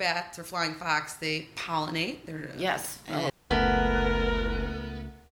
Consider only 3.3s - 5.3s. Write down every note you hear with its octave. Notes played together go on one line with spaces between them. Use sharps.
F#1 C#2 A3 B3 A#4